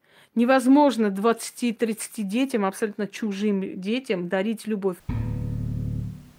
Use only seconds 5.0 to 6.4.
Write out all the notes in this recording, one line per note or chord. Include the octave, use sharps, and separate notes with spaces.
D1 E2 B3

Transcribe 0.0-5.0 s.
Невозможно 20-30 детям, абсолютно чужим детям, дарить любовь.